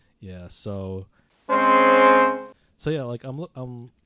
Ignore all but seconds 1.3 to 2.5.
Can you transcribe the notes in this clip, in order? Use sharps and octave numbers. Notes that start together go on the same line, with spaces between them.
C#3 G#3 C4 C#4 C5